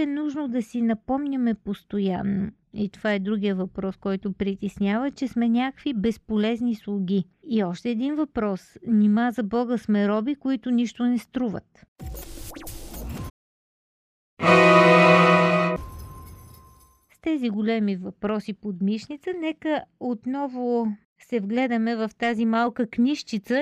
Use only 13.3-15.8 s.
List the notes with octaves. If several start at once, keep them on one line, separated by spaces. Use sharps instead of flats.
E3 F3 F#4 B4 D#5